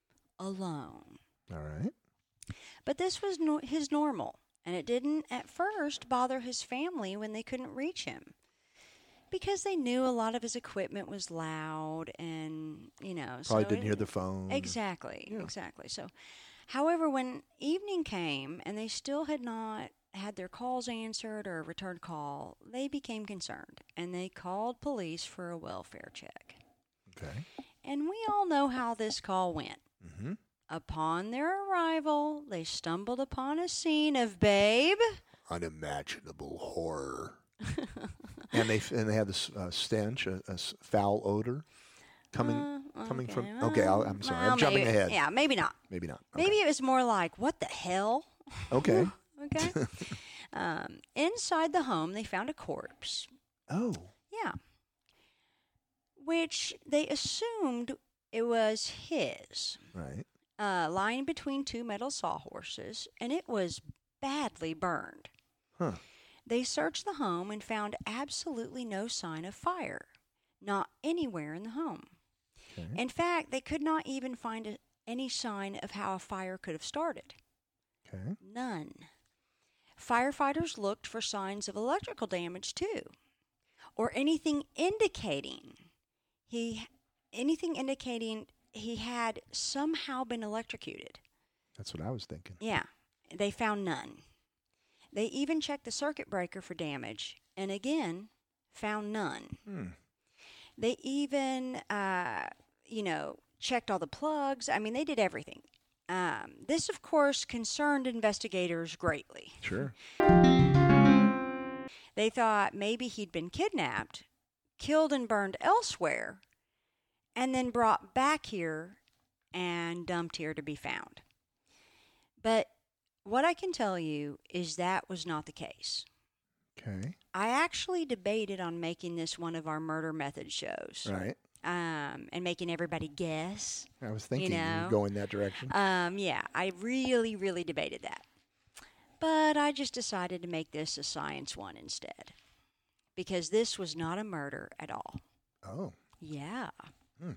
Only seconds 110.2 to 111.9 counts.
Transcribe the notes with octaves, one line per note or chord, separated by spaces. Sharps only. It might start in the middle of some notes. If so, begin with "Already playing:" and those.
Already playing: D#4 F4 G4
F3
C4
C#3
C#3 F4
G#3 C#4
C4 C#4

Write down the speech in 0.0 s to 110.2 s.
alone. All right. But this was no- his normal, and it didn't at first bother his family when they couldn't reach him. Because they knew a lot of his equipment was loud and, you know. Probably so didn't it- hear the phone. Exactly, Yeah. exactly. So, however, when evening came and they still had not had their calls answered or a returned call, they became concerned and they called police for a welfare check. Okay. And we all know how this call went. Mm-hmm. Upon their arrival, they stumbled upon a scene of Babe. Unimaginable horror. and they and they had this uh, stench, a foul odor coming coming from. Okay, I'll, I'm sorry. well, I'm jumping maybe- ahead. Yeah, maybe not. Maybe not. Okay. Maybe it was more like, what the hell? Okay. Okay. um, inside the home, they found a corpse. Oh. Yeah. Which they assumed it was his. Right. Uh, lying between two metal sawhorses, and it was badly burned. Huh. They searched the home and found absolutely no sign of fire, not anywhere in the home. Okay. In fact, they could not even find a, any sign of how a fire could have started. Okay. None. Firefighters looked for signs of electrical damage too, or anything indicating he anything indicating he had somehow been electrocuted. That's what I was thinking. Yeah, they found none. They even checked the circuit breaker for damage, and again, found none. Hmm. They even, uh, you know, checked all the plugs. I mean, they did everything. Um, this, of course, concerned investigators greatly. Sure.